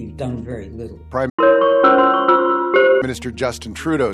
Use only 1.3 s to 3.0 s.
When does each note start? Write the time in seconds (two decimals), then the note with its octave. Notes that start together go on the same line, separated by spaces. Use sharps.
1.39 E4 A#4 C#5 C6
1.61 C#6
1.83 C#4 F4 C5 E6
1.98 C6
2.14 C#6
2.28 F4 C5 E6
2.74 G4 C5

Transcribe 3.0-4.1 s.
Minister Justin Trudeau